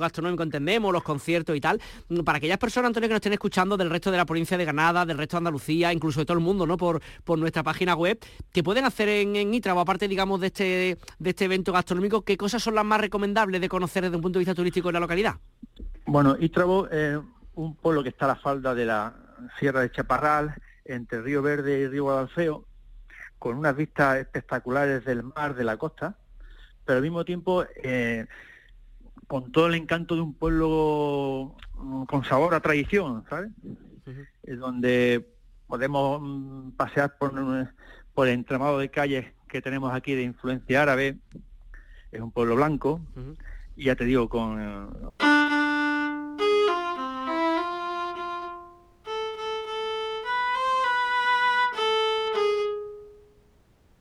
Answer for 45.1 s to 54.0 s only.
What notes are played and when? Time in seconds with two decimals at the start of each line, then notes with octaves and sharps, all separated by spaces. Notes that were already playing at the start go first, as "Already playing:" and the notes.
45.20 D4
45.49 D4
46.39 G#4
46.68 F4
46.98 C4
47.27 E4
47.57 F4
48.17 F4
49.06 A4
49.36 A4
49.66 A4
50.26 B4
50.55 C5
50.84 B4
51.74 A4
52.33 G#4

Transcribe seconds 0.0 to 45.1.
gastronómico, entendemos, los conciertos y tal. Para aquellas personas, Antonio, que nos estén escuchando del resto de la provincia de Granada, del resto de Andalucía, incluso de todo el mundo, ¿no? Por, por nuestra página web, que pueden hacer en, en o aparte, digamos, de este, de este evento gastronómico, ¿qué cosas son las más recomendables de conocer desde un punto de vista turístico en la localidad? Bueno, Itrabo es un pueblo que está a la falda de la Sierra de Chaparral, entre Río Verde y Río Guadalfeo, con unas vistas espectaculares del mar, de la costa, pero al mismo tiempo eh, con todo el encanto de un pueblo mm, con sabor a tradición, ¿sabes? Es donde podemos mm, pasear por, por el entramado de calles que tenemos aquí de influencia árabe. Es un pueblo blanco. Y ya te digo, con